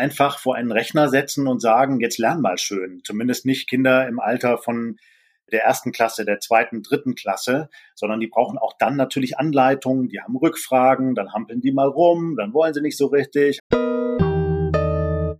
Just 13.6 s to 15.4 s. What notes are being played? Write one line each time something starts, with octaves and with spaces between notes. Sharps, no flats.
B3 A#4 B4 D#5
E2 D#3 E3 G4
A4 D5 D#5